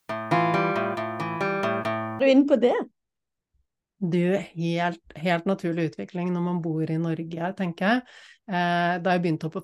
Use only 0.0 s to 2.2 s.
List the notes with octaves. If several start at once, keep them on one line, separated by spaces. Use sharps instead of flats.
A2
E3 F4
G3
A2
A2
E3
G3
A2
A2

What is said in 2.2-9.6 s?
du inn på det? Du, helt, helt naturlig utvikling når man bor i Norge, tenker jeg. Eh, da jeg begynte å hoppe